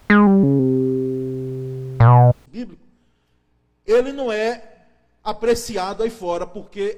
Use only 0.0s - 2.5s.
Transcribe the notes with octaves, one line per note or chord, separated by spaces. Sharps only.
G#3
G3
C#3
C3
A#2
B2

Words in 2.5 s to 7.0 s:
bíblico, ele não é apreciado aí fora, porque